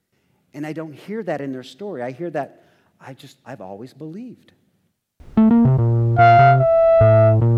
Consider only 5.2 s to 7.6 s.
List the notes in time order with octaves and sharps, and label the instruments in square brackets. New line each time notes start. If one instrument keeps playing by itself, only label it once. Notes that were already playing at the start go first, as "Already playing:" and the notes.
[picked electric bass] A3
A#3
C3
A#2
[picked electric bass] A#2 [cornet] F5
[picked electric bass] C3
[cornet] E5
[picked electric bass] A2
A#2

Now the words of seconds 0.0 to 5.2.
And I don't hear that in their story. I hear that I just, I've always believed.